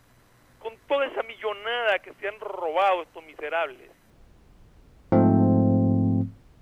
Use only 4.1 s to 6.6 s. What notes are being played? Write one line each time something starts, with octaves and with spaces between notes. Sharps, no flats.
G#2 F3 A3 C4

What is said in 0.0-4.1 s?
con toda esa millonada que se han robado estos miserables,